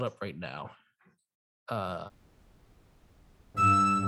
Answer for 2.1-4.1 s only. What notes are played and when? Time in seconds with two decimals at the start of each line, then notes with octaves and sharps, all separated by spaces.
3.57 G2 E6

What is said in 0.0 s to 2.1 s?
it up right now. Uh